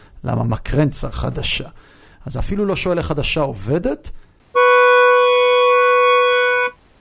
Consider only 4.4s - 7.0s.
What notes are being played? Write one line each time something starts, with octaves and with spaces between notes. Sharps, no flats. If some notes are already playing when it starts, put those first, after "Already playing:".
B4 C#6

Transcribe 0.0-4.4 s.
למה מקרן צריך עדשה. אז אפילו לא שואל איך עדשה עובדת,